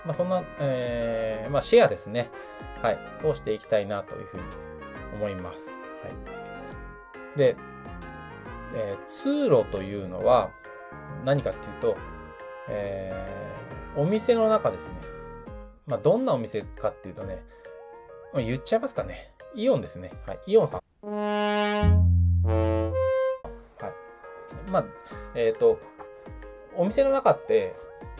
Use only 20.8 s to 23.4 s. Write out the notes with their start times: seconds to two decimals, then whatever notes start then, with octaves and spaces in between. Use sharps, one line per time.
21.05 G#3
21.83 F2
22.45 A2
22.91 C5